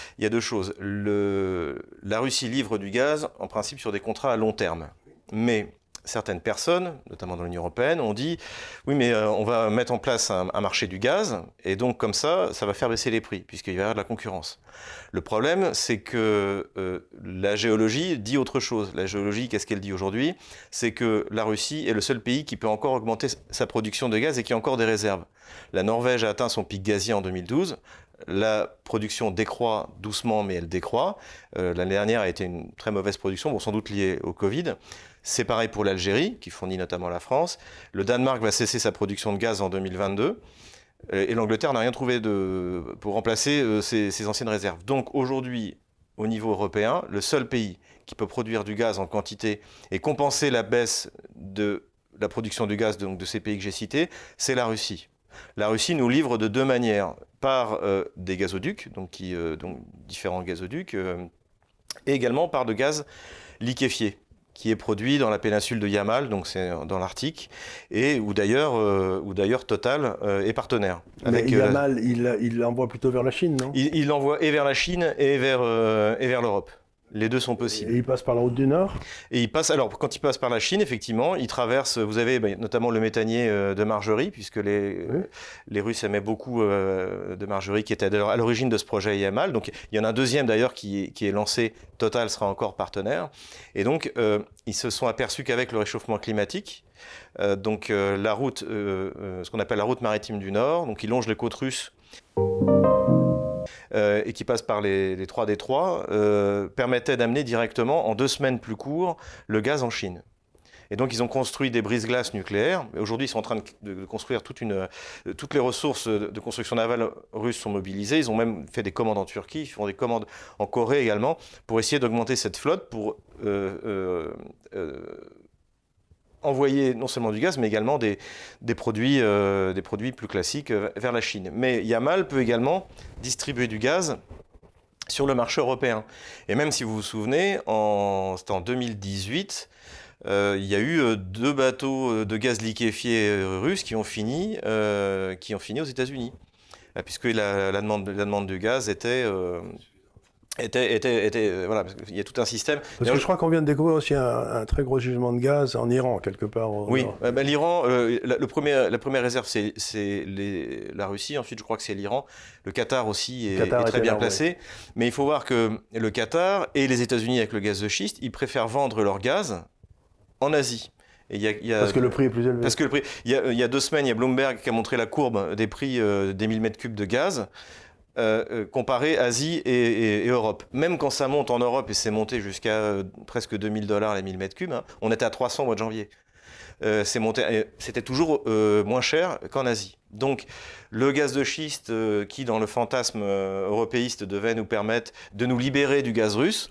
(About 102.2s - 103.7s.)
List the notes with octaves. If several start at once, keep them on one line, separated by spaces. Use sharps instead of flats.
G2 G4 A#4
D3 G3 C4
A#4 D5
C2 C5 D#5
C3 F3 A#3 D#4
D#2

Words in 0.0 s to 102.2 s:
Il y a deux choses. Le, la Russie livre du gaz, en principe, sur des contrats à long terme. Mais certaines personnes, notamment dans l'Union européenne, ont dit oui, mais euh, on va mettre en place un, un marché du gaz, et donc comme ça, ça va faire baisser les prix, puisqu'il va y avoir de la concurrence. Le problème, c'est que euh, la géologie dit autre chose. La géologie, qu'est-ce qu'elle dit aujourd'hui? C'est que la Russie est le seul pays qui peut encore augmenter sa production de gaz et qui a encore des réserves. La Norvège a atteint son pic gazier en 2012. La production décroît doucement, mais elle décroît. Euh, L'année dernière a été une très mauvaise production, sans doute liée au Covid. C'est pareil pour l'Algérie, qui fournit notamment la France. Le Danemark va cesser sa production de gaz en 2022. Euh, Et l'Angleterre n'a rien trouvé pour remplacer euh, ses, anciennes réserves. Donc aujourd'hui, au niveau européen, le seul pays qui peut produire du gaz en quantité et compenser la baisse de la production du gaz de ces pays que j'ai cités, c'est la Russie. La Russie nous livre de deux manières, par euh, des gazoducs, donc, qui, euh, donc différents gazoducs, euh, et également par de gaz liquéfié qui est produit dans la péninsule de Yamal, donc c'est dans l'Arctique, et où d'ailleurs, euh, où d'ailleurs Total euh, est partenaire. Mais Yamal, il, il l'envoie plutôt vers la Chine, non? Il l'envoie et vers la Chine et vers, et vers l'Europe. Les deux sont possibles. Et il passe par la route du Nord Et il passe, alors quand il passe par la Chine, effectivement, il traverse, vous avez bah, notamment le méthanier euh, de Margerie, puisque les, les Russes aimaient beaucoup euh, de Margerie, qui était à l'origine de ce projet Yamal. Donc il y en a un deuxième d'ailleurs qui, qui, est lancé, Total sera encore partenaire. Et donc euh, ils se sont aperçus qu'avec le réchauffement climatique, donc la route, ce qu'on appelle la route maritime du Nord, donc il longe les côtes russes